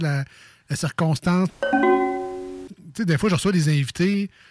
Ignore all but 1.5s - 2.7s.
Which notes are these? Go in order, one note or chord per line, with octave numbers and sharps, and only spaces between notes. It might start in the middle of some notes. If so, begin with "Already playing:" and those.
C#5
C#4
F#4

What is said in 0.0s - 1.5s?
la, la circonstance,